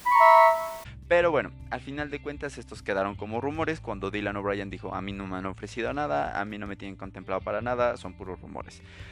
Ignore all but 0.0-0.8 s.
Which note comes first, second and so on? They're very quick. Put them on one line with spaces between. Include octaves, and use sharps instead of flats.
B5 C#6 A#5 E5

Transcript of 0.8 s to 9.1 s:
Pero bueno, al final de cuentas estos quedaron como rumores cuando Dylan O'Brien dijo, a mí no me han ofrecido nada, a mí no me tienen contemplado para nada, son puros rumores.